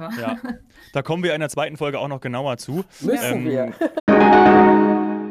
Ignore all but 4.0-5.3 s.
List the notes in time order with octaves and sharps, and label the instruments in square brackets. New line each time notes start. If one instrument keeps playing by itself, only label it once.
[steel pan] G#3 C#4 D#4 F#4 D#5
G#4 G#5
F#4 F#5
G#3 D#4 F#4 D#5